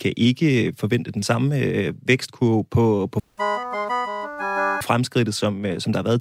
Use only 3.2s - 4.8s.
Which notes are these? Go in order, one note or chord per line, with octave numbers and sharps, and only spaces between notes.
G#3 B5
B3
G#3 C6
B3 B5
G#3
D4
G3 G#5
D4